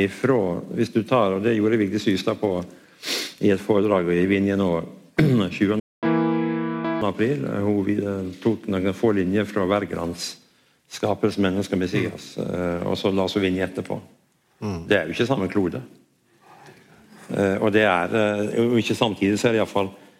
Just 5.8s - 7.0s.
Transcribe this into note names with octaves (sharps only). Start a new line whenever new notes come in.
E3 A#3 E4
E4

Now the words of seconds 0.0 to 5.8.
ifra Hvis du tar, og det gjorde Vigdis Systad på i et foredrag i Vinje nå 20.